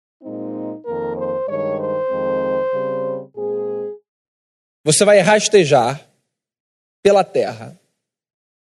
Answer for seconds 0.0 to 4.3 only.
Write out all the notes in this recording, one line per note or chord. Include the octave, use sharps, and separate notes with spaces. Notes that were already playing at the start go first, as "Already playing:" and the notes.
A#2 G#3 C4 D#4
F2 D#3 A#3 A#4
C5
G2 D#3 G#3 C#5
C5
F2 D#3 G#3 C4
C#3 G3 C4
A#2 G#3 C4 G#4